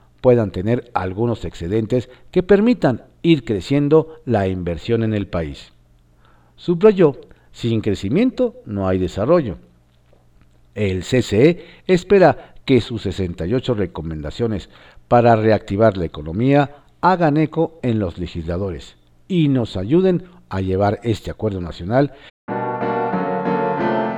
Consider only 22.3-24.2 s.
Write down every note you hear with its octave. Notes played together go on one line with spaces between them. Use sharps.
B2 G3 A#3 D4 F#4
B2 G3 A#3 D4 F#4
D3 F#3 A#3 C#4
D3 F#3 A#3 C#4
C3 F3 A3 D4